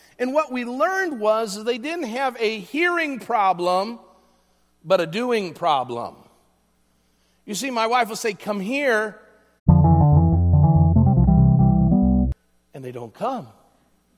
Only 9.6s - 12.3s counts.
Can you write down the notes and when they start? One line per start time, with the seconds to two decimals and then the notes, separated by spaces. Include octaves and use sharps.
9.68 F2 D3 F3
9.84 E3
9.90 D3
10.01 D3
10.12 F2 E3
10.32 F2
10.53 D3
10.63 E3
10.75 F2
10.96 C3 A3
11.06 G3
11.16 C2 F3
11.27 E3 G3
11.37 C3
11.59 C2 E3 G3
11.80 C3
11.91 G3 B3
12.02 C2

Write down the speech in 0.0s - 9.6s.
And what we learned was they didn't have a hearing problem, but a doing problem. You see, my wife will say, Come here,